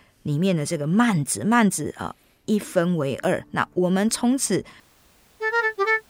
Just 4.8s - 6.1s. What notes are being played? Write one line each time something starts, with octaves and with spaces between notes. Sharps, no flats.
A4
A#4
A4
G4
A4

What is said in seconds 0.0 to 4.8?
里面的这个幔子，幔子啊一分为二。那我们从此